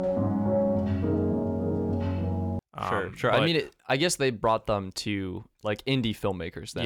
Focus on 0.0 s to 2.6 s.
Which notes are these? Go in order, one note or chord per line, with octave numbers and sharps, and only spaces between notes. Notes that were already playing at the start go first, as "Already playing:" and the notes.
Already playing: F#3 C#4
G#2
F#3 C#4
F#2
D#3 A#3 D#4 G#4
F#2
D#3 A#3 D#4 G#4
F#2
E3 A#3